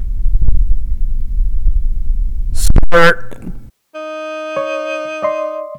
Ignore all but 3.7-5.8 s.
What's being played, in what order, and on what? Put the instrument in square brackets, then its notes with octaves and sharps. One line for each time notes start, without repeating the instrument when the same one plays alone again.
[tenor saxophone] D#4
[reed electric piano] C#5
D5 D#5 C6